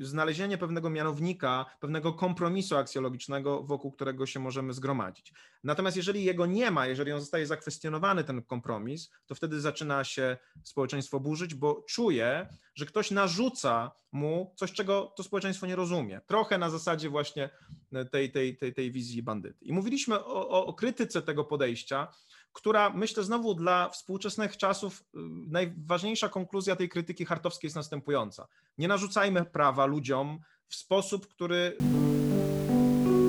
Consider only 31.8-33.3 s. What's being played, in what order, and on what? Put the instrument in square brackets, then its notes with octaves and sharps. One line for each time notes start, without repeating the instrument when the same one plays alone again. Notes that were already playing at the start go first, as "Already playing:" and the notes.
Already playing: [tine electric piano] D3 G3 B3
D3
G3
B3
F#4